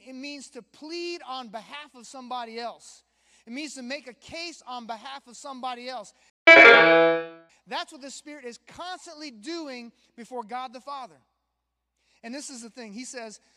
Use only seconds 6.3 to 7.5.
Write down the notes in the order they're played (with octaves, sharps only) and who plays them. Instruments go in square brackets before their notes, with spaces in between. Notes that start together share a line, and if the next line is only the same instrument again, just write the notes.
[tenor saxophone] E4
C#3
A#3
E3